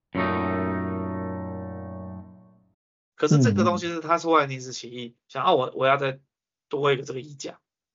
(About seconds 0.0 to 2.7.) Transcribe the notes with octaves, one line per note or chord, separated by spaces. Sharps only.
F#2 A#2 A3 D#4